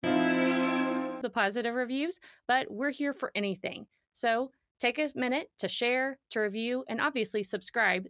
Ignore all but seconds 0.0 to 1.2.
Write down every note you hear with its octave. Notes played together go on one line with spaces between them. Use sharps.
F3 C4 D#4 E4 F5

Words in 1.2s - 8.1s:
the positive reviews, but we're here for anything. So take a minute to share, to review, and obviously subscribe